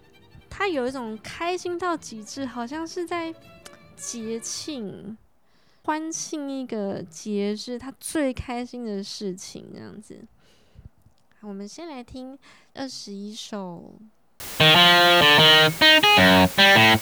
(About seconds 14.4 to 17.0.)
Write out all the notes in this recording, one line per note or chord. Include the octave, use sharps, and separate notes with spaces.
D#3
F3
D3
D#3
D#4
G#4
F#2
G3
A2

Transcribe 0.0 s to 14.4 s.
他有一种开心到极致，好像是在节庆、欢庆一个节日，他最开心的事情这样子。我们先来听二十一首